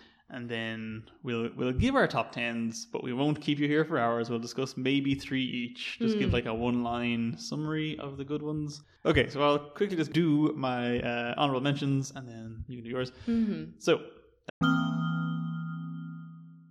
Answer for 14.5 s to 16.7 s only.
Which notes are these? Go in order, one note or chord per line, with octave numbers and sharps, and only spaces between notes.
E3 A#3 C4 D#6 F6 G7